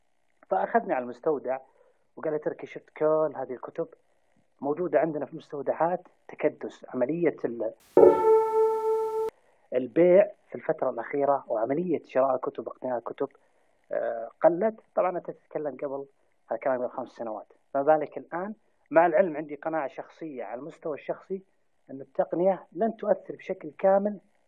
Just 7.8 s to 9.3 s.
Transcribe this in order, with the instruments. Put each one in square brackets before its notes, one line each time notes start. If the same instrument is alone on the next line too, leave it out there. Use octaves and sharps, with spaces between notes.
[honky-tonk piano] A4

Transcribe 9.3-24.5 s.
البيع في الفترة الأخيرة وعملية شراء كتب اقتناء كتب آه، قلت. طبعا أنت تتكلم قبل هذا كلام قبل خمس سنوات. فما بالك الآن مع العلم عندي قناعة شخصية على المستوى الشخصي أن التقنية لن تؤثر بشكل كامل